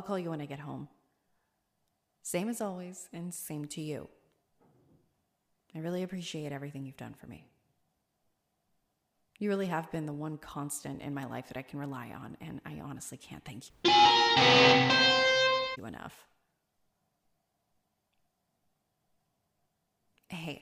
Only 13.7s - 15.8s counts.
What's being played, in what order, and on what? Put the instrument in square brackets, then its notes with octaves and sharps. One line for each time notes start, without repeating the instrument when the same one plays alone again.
[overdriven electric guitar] F4 G#5
A#4
C3 B3
C5